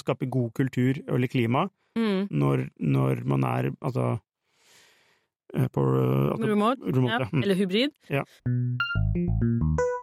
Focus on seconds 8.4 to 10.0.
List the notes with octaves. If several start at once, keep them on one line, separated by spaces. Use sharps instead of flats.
B2
F6
G#1
F3
A1
A#2
D#2
B4